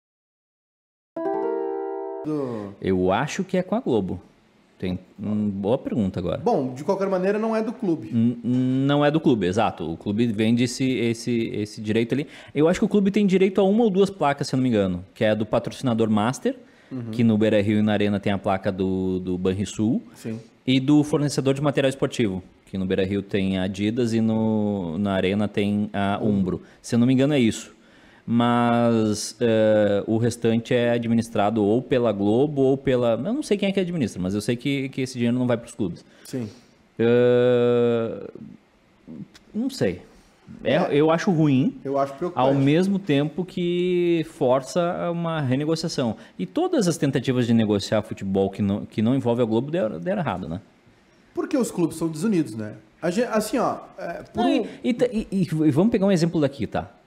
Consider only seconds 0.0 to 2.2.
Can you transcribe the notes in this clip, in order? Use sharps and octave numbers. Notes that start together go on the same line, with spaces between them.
E4
G4
A3
A#4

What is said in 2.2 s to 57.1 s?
do... Eu acho que é com a Globo. Tem uma boa pergunta agora. Bom, de qualquer maneira, não é do clube. N não é do clube, exato. O clube vende esse, esse, esse direito ali. Eu acho que o clube tem direito a uma ou duas placas, se eu não me engano, que é do patrocinador Master, uhum. que no Beira Rio e na Arena tem a placa do, do Banrisul, Sim. e do fornecedor de material esportivo, que no Beira Rio tem a Adidas e no, na Arena tem a Umbro. Se eu não me engano, é isso mas uh, o restante é administrado ou pela Globo ou pela. Eu não sei quem é que administra, mas eu sei que, que esse dinheiro não vai para os clubes. Sim. Uh, não sei. É, é, eu acho ruim. Eu acho Ao mesmo tempo que força uma renegociação. E todas as tentativas de negociar futebol que não, que não envolve a Globo deram, deram errado, né? Porque os clubes são desunidos, né? Gente, assim, ó. É, não, e, e, e, e vamos pegar um exemplo daqui, tá?